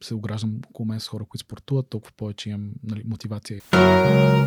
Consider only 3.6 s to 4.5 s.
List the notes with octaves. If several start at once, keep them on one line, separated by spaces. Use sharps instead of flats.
F#2 F#3 E4 A#4
C#3 G#3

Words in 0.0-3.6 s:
се ограждам около мен с хора, които спортуват, толкова повече имам нали, мотивация и